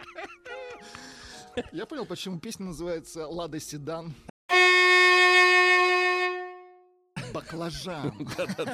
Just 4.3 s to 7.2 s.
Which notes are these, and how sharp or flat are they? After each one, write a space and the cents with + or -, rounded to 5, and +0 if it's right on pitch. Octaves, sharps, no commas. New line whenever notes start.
F#4 -35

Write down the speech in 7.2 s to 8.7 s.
Баклажан».